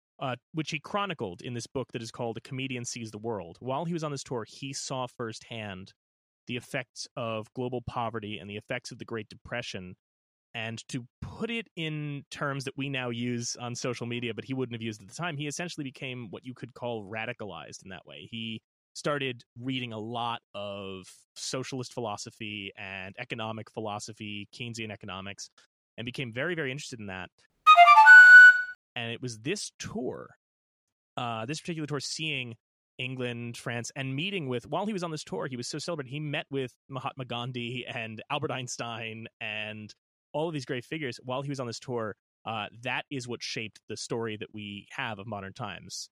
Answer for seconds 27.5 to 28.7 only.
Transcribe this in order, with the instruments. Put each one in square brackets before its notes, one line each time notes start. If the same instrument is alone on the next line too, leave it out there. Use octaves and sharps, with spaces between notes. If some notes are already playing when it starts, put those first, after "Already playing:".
[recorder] D#6
F5
D6
A5
F#6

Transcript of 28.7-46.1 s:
And it was this tour, uh, this particular tour, seeing England, France, and meeting with, while he was on this tour, he was so celebrated. He met with Mahatma Gandhi and Albert Einstein and all of these great figures while he was on this tour. Uh, that is what shaped the story that we have of modern times.